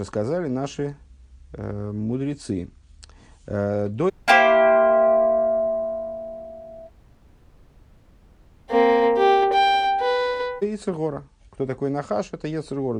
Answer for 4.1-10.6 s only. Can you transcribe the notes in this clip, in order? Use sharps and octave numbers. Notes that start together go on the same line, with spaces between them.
A#3 E4 G4 C5
A#3 C4
G4
G5
B4